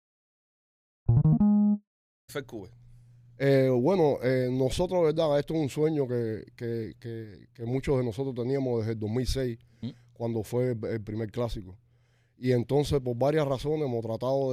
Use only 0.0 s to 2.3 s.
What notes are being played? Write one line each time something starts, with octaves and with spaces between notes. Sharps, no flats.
A#2
D3
D#3
A#3
G#3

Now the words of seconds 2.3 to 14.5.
FedCube? Eh, bueno, eh, nosotros, ¿verdad? Esto es un sueño que, que- que- que muchos de nosotros teníamos desde el 2006, ¿Mm? cuando fue el, el primer clásico. Y entonces, por varias razones, hemos tratado